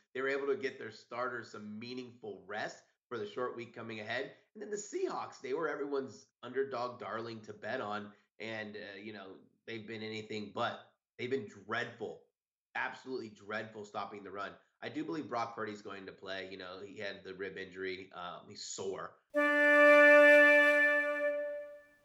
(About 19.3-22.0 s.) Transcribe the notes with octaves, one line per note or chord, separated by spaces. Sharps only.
D4 D5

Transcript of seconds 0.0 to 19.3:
They were able to get their starters some meaningful rest for the short week coming ahead. And then the Seahawks, they were everyone's underdog darling to bet on. And, uh, you know, they've been anything but. They've been dreadful, absolutely dreadful stopping the run. I do believe Brock Purdy's going to play. You know, he had the rib injury, um, he's sore.